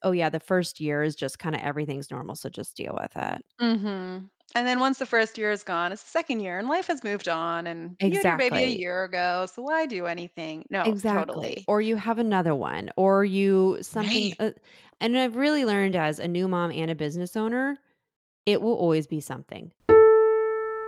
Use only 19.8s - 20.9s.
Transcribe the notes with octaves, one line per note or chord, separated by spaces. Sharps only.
A4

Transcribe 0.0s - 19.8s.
"Oh yeah, the first year is just kind of everything's normal, so just deal with it." Mhm. And then once the first year is gone, it's the second year, and life has moved on, and you had your baby a year ago, so why do anything? No, Exactly. totally. Or you have another one, or you something. Right. Uh, and I've really learned as a new mom and a business owner, it will always be something.